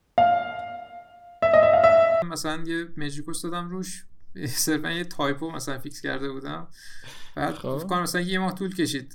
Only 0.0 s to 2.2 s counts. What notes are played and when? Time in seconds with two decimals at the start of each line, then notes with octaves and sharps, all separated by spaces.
0.18 F5
1.42 E5
1.53 D#5
1.63 E5
1.73 F5
1.84 E5